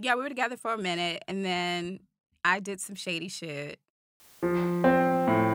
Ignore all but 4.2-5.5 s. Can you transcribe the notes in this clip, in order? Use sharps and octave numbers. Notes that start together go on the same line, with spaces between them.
F3
C4
A2